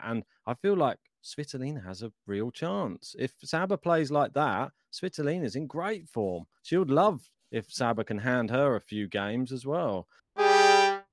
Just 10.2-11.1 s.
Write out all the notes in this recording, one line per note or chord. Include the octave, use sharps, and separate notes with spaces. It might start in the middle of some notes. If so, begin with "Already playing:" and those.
G3 G4 G#4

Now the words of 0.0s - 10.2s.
And I feel like Svitolina has a real chance. If Saba plays like that, Svitolina's in great form. She would love if Saba can hand her a few games as well.